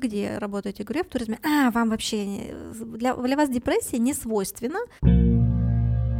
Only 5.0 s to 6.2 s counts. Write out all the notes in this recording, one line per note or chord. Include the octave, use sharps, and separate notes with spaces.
C2 A#2 F3 A#3